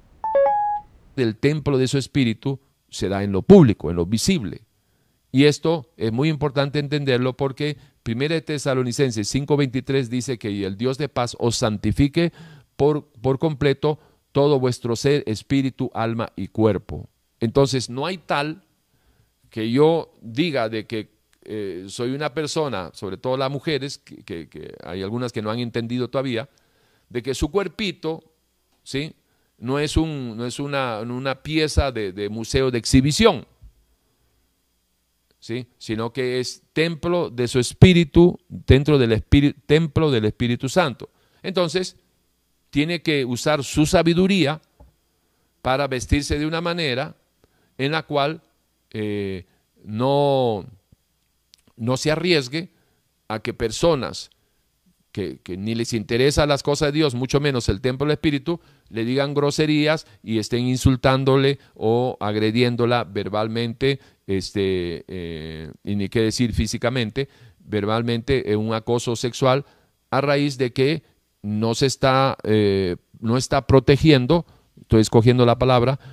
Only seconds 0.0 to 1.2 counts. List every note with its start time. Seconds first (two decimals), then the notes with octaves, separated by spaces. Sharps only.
0.24 A5
0.35 C#5
0.46 G#5